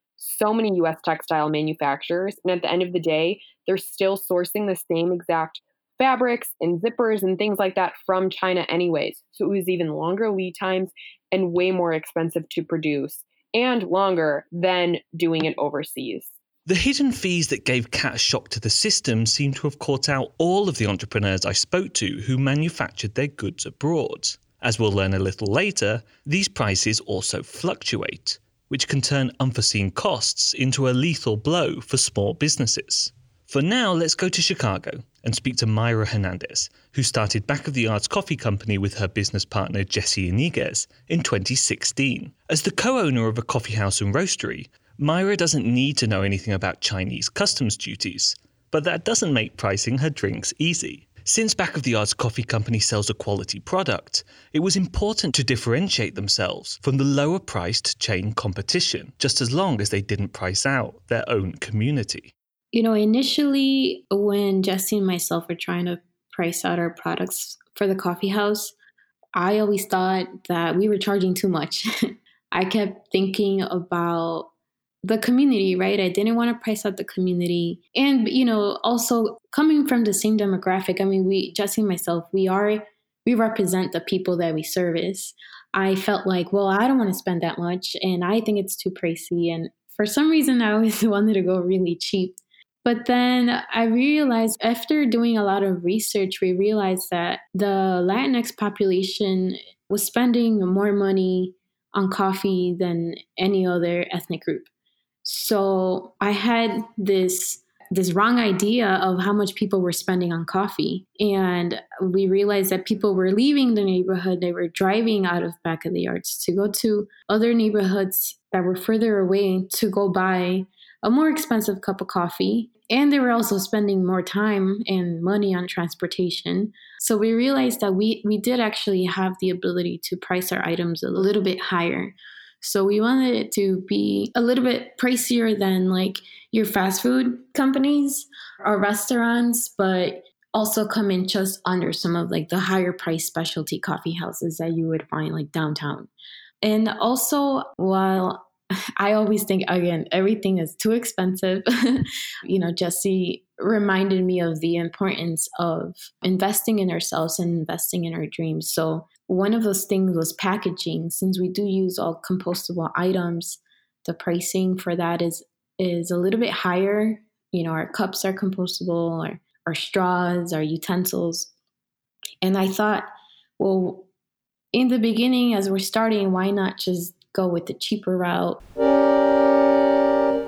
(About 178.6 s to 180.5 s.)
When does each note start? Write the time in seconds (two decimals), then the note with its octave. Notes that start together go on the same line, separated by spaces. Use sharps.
178.78 C#4 G4 A#4 D5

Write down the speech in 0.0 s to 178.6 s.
so many US textile manufacturers. And at the end of the day, they're still sourcing the same exact fabrics and zippers and things like that from China, anyways. So it was even longer lead times and way more expensive to produce and longer than doing it overseas. The hidden fees that gave Kat a shock to the system seem to have caught out all of the entrepreneurs I spoke to who manufactured their goods abroad. As we'll learn a little later, these prices also fluctuate which can turn unforeseen costs into a lethal blow for small businesses. For now, let's go to Chicago and speak to Myra Hernandez, who started Back of the Yards Coffee Company with her business partner Jesse Iniguez in 2016. As the co owner of a coffee house and roastery, Myra doesn't need to know anything about Chinese customs duties, but that doesn't make pricing her drinks easy. Since Back of the Yards Coffee Company sells a quality product, it was important to differentiate themselves from the lower priced chain competition, just as long as they didn't price out their own community. You know, initially, when Jesse and myself were trying to price out our products for the coffee house, I always thought that we were charging too much. I kept thinking about the community, right? I didn't want to price out the community. And, you know, also coming from the same demographic, I mean, we, Jesse and myself, we are, we represent the people that we service. I felt like, well, I don't want to spend that much and I think it's too pricey. And for some reason, I always wanted to go really cheap. But then I realized after doing a lot of research, we realized that the Latinx population was spending more money on coffee than any other ethnic group. So I had this this wrong idea of how much people were spending on coffee. And we realized that people were leaving the neighborhood. They were driving out of back of the yards to go to other neighborhoods that were further away to go buy a more expensive cup of coffee. And they were also spending more time and money on transportation. So we realized that we, we did actually have the ability to price our items a little bit higher. So we wanted it to be a little bit pricier than like your fast food companies or restaurants, but also come in just under some of like the higher price specialty coffee houses that you would find like downtown. And also, while I always think again, everything is too expensive. you know, Jesse reminded me of the importance of investing in ourselves and investing in our dreams. So one of those things was packaging. Since we do use all compostable items, the pricing for that is is a little bit higher. You know, our cups are compostable, our, our straws, our utensils. And I thought, well, in the beginning, as we're starting, why not just go with the cheaper route?